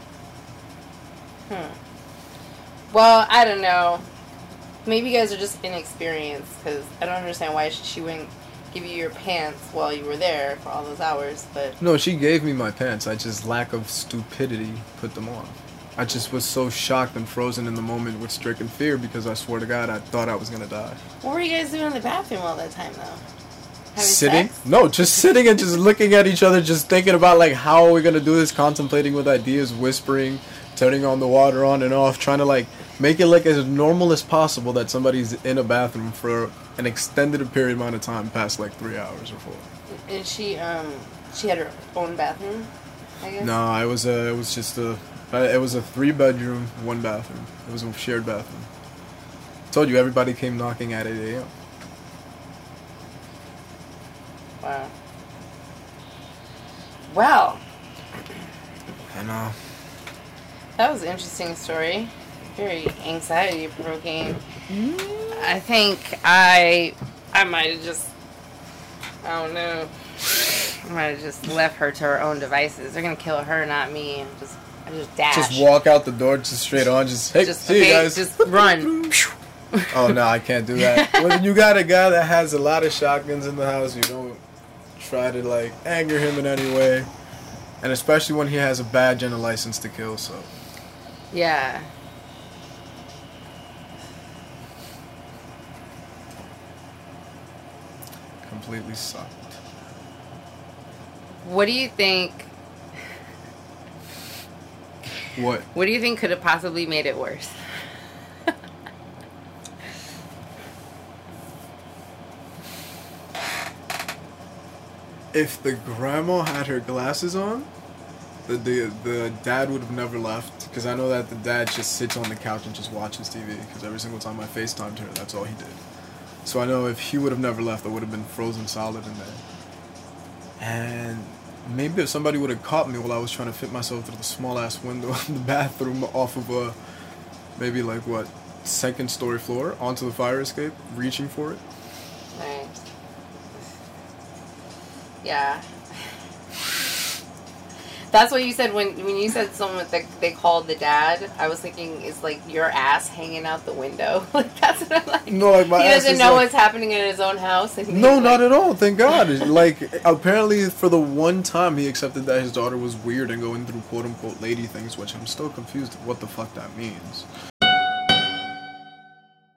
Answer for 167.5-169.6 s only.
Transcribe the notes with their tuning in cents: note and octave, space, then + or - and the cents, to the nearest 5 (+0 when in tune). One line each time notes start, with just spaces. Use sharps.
F#5 +5
F#5 +45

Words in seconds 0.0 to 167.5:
Hmm. Well, I don't know. Maybe you guys are just inexperienced because I don't understand why she she wouldn't give you your pants while you were there for all those hours. But No, she gave me my pants. I just lack of stupidity put them on. I just was so shocked and frozen in the moment with stricken fear because I swear to God I thought I was gonna die. what were you guys doing in the bathroom all that time though? Sitting? sex? No, just sitting and just looking at each other, just thinking about like how are we gonna do this, contemplating with ideas, whispering, turning on the water on and off, trying to like make it like as normal as possible that somebody's in a bathroom for an extended period amount of time, past like three hours or four. And she um she had her own bathroom. I guess. No, it was a, it was just a, uh, it was a three bedroom, one bathroom. It was a shared bathroom. Told you everybody came knocking at 8 a.m. Wow. Well, I know. that was an interesting story. Very anxiety provoking. Mm. I think I I might have just I don't know. I might have just left her to her own devices. They're gonna kill her, not me. I'm just I just dash. Just walk out the door, just straight on, just hey, Just, see okay, you guys. just run. oh no, I can't do that. when you got a guy that has a lot of shotguns in the house, you don't try to like anger him in any way, and especially when he has a badge and a license to kill. So yeah. completely sucked. What do you think? What? What do you think could have possibly made it worse? If the grandma had her glasses on, the the, the dad would have never left. Because I know that the dad just sits on the couch and just watches TV. Because every single time I FaceTimed her, that's all he did. So I know if he would have never left, I would have been frozen solid in there. And maybe if somebody would have caught me while I was trying to fit myself through the small ass window in the bathroom off of a maybe like what second story floor onto the fire escape, reaching for it. Right. Yeah. That's what you said when when you said someone that they called the dad. I was thinking it's like your ass hanging out the window. like that's what I'm like. No, like my he doesn't know like- what's happening in his own house. No, like- not at all. Thank God. like apparently, for the one time he accepted that his daughter was weird and going through quote unquote lady things, which I'm still confused what the fuck that means.